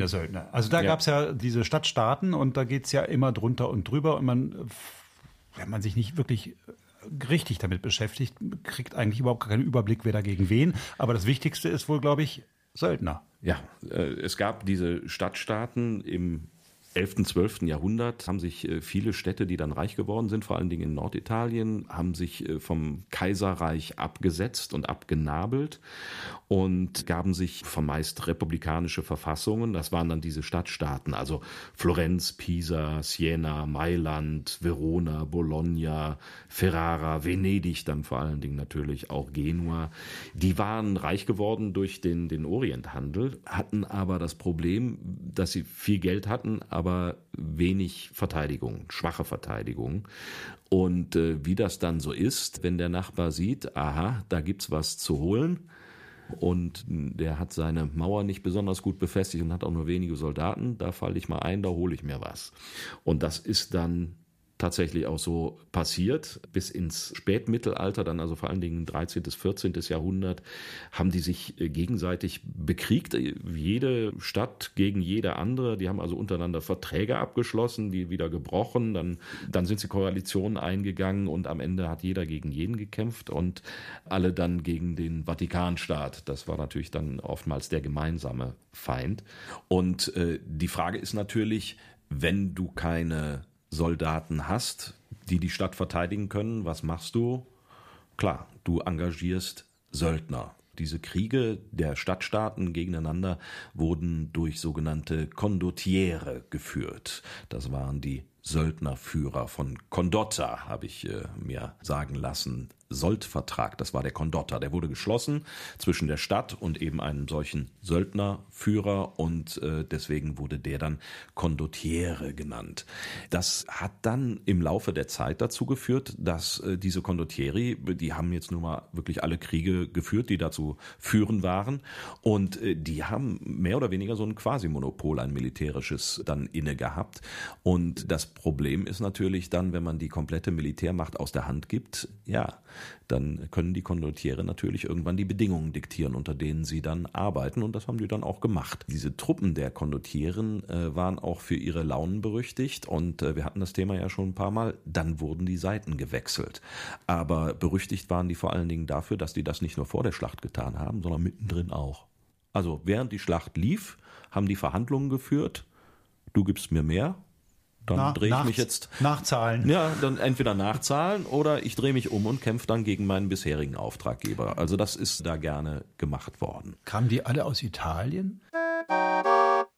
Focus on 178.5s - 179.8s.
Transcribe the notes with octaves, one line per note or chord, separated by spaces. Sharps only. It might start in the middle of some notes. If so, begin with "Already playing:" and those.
E4
F#3 D#4 G5
A#3 G4 C#5